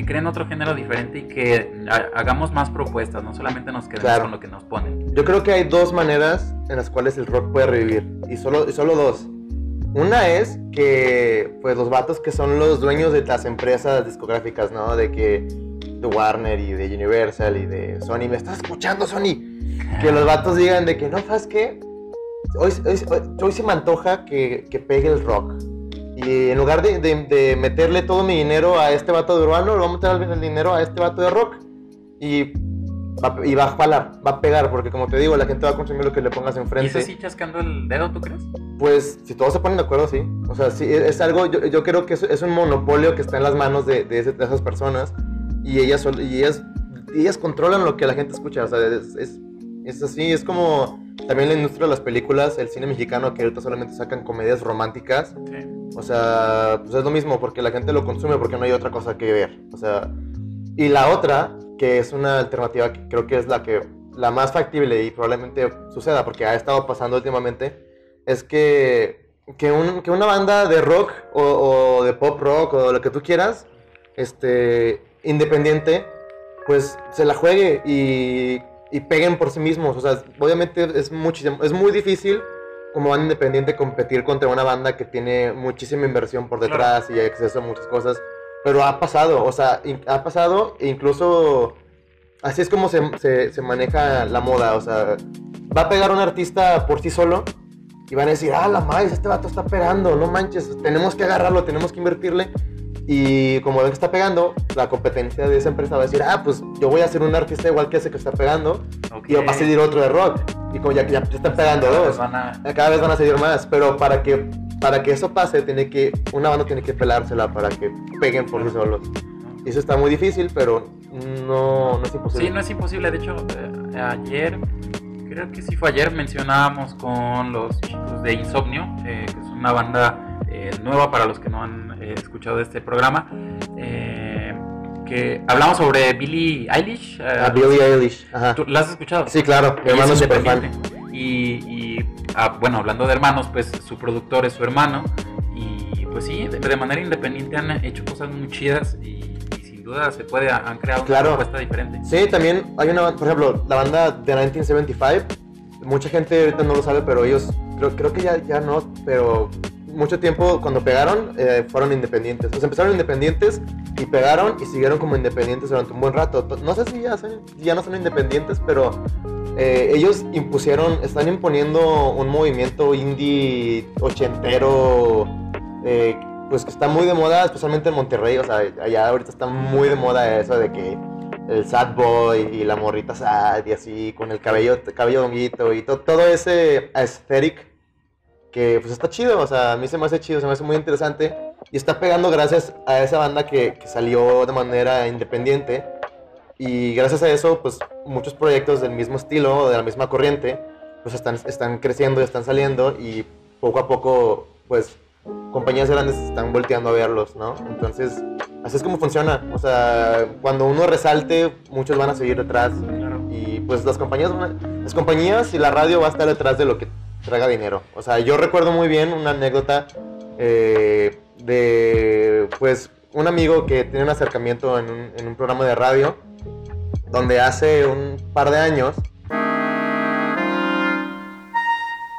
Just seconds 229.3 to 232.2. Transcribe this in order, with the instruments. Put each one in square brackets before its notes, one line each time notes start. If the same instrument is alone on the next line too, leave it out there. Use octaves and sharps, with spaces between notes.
[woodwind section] D#3 A3 C4 D4 G4 G#4
F3 G3 C#4 D#4 F4
A#5